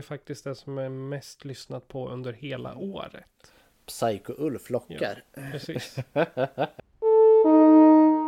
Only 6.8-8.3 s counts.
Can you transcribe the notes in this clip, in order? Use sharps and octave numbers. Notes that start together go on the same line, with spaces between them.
A4
D#4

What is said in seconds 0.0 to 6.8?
är faktiskt det som är mest lyssnat på under hela året. Psycho-Ulf lockar. Ja, precis.